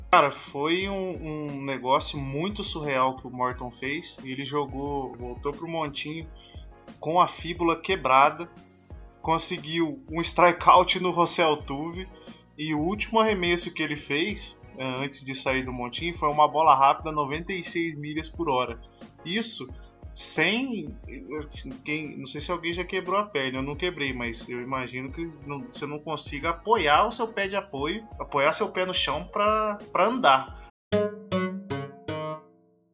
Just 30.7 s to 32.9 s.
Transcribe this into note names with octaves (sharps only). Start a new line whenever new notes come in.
G#3
F#3
C#3
D#3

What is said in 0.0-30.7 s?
Cara, foi um, um, negócio muito surreal que o Morton fez. Ele jogou, voltou pro montinho com a fíbula quebrada, conseguiu um strikeout no Rossell Tuve e o último arremesso que ele fez antes de sair do montinho foi uma bola rápida 96 milhas por hora. Isso sem. Assim, quem, não sei se alguém já quebrou a perna, eu não quebrei, mas eu imagino que não, você não consiga apoiar o seu pé de apoio, apoiar seu pé no chão para andar.